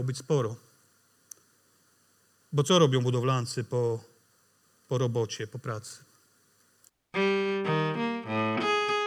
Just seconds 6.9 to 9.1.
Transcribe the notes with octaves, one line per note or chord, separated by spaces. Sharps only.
G3
D#3
A#3
A2
G#4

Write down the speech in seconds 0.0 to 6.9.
być sporo. Bo co robią budowlańcy po, po robocie, po pracy?